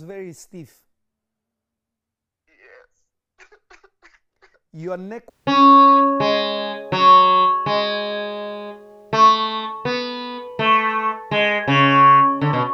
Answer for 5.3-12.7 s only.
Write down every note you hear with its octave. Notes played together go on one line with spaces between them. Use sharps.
C#4
G#3
F#3
G#3
A3
B3
A3
G#3
C#3
D3
B2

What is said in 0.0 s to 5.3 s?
very stiff. Yes. Your neck